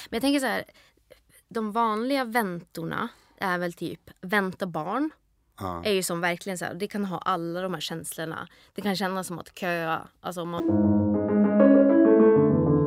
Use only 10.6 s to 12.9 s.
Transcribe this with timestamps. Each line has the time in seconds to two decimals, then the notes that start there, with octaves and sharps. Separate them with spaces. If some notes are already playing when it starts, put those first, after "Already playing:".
Already playing: E4
10.68 G#2
10.83 G#2
10.99 G#2
11.14 G#3
11.28 G#3
11.44 G#3
11.60 C#4
11.75 C#4
11.89 E4
12.05 A3
12.20 A3
12.36 D3
12.50 E2
12.66 D3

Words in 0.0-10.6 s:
Men jag tänker så här, de vanliga väntorna är väl typ vänta barn. Ja. Är ju som verkligen så här, det kan ha alla de här känslorna. Det kan kännas som att köa, alltså om man